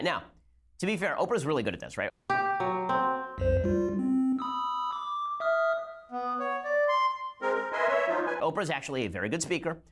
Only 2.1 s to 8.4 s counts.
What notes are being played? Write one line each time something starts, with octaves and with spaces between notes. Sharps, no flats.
G4
F#3
C4
B1 F2 C5
G3 F4
C4
B5 D#6 E6
D6
E5 D#6 F6
B3
C#5
D5
C6
G#3 C4 A#4
A#4
A#4 B4 D#5 E5 G#5 C6
C#5 E5
F3 F#3 D#4 F4
B4 G#5